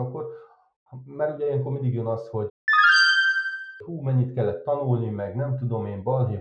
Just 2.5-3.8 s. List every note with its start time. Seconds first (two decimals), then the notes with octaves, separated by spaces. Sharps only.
2.68 A6
2.73 D#6
2.78 G#6
2.84 F6
2.89 G6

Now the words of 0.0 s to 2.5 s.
akkor, mert ugye ilyenkor mindig jön az, hogy